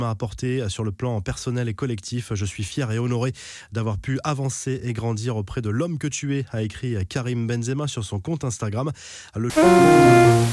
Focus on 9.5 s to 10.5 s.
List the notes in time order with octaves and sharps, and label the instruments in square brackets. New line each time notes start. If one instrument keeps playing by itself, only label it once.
[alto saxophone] D#4
[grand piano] F#3 [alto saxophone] F4
[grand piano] C#3
D#3
C#3
B2
A#2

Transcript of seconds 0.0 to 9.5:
m'as apporté sur le plan personnel et collectif. Je suis fier et honoré d'avoir pu avancer et grandir auprès de l'homme que tu es, a écrit Karim Benzema sur son compte Instagram. Le